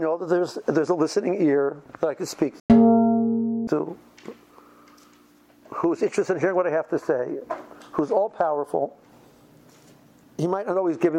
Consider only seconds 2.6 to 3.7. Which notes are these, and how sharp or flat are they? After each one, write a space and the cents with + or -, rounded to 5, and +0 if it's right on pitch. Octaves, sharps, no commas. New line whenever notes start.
A#3 -30 G#4 +0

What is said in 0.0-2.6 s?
know that there's, there's a listening ear that I can speak